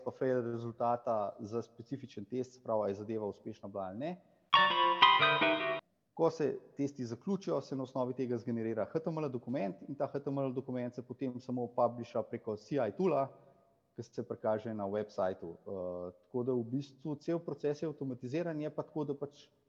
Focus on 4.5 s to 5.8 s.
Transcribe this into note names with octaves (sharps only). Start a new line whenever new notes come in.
F#3 D5 A#5 C#6
F4 C5 B5 C#6
G4 B5 C6 D#6
D3 A#4 E5 D#6 G6
D#4 G4 B4 E5
F#4 G4 E5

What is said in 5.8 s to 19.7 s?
Ko se testi zaključijo, se na osnovi tega zgenerira HTML dokument in ta HTML dokument se potem samo publiša preko CI toola, ki se prikaže na websajtu. Uh, tako da v bistvu cel proces je avtomatiziran, je pa tako, da pač,